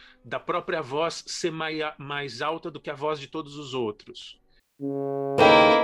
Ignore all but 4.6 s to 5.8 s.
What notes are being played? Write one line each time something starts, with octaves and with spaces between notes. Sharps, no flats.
C#3
D#2 A#3 E4 A4 B4 D#5 G5